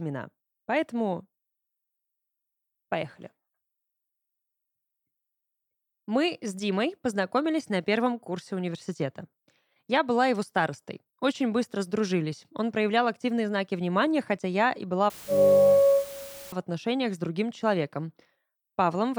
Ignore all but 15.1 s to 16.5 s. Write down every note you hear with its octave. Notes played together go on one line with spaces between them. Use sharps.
G2 D3 G3 C#5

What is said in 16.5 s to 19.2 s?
в отношениях с другим человеком. Павлом в